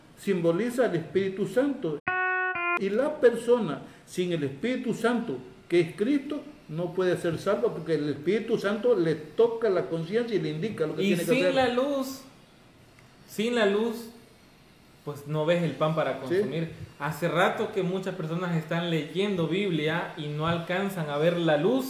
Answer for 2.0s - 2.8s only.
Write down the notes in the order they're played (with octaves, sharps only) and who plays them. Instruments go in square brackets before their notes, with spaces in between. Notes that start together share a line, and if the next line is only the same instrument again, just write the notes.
[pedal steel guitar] F#4
F4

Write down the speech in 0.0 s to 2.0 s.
simboliza el Espíritu Santo.